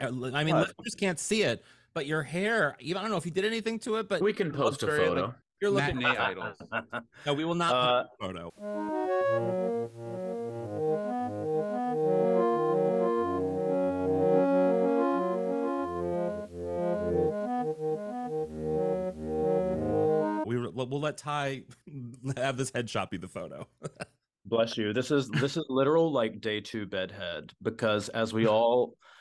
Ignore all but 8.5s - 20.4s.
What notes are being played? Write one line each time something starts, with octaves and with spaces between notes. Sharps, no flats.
G#3
D#4
F#4
C#5
A#2
F#3
A#3
A#2
A#2
F#3
A#3
A#2
G#2
D#3
G#3
B3
G#2
D#3
G#3
B3
D#3
F#3
A#3
F4
D#3
F#3
A#3
F4
F#2
D#3
F#3
C#4
F#2
D#3
F#3
C#4
F#3
A#3
C#4
F4
F#3
A#3
C#4
F4
F2
F3
G#3
F2
F2
F3
G#3
F2
D#3
G#3
B3
D#3
D#3
G#3
B3
D#3
D#2
D#3
F#3
D#2
D#2
D#3
F#3
D#2
G#2
D#3
G#3
D#4